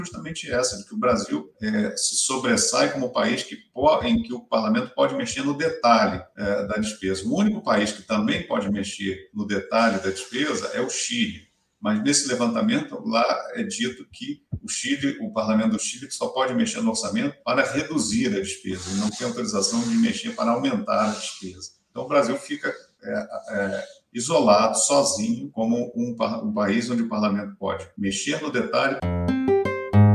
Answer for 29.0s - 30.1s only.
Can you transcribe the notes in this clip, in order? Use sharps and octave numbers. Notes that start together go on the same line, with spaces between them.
F2
C4
G4
C5
G#2